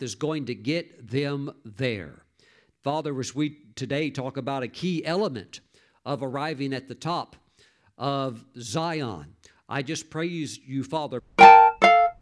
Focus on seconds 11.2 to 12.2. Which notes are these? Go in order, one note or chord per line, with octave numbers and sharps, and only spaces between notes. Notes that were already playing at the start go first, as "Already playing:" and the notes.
A#4 G5 A5
A4 F5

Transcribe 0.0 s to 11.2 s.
is going to get them there. Father, as we today talk about a key element of arriving at the top of Zion, I just praise you, Father,